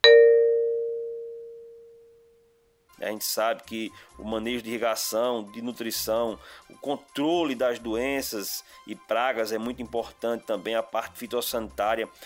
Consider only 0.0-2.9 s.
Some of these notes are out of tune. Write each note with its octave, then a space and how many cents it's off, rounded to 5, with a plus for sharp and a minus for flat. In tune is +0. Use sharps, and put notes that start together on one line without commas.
A#4 -10 D5 -5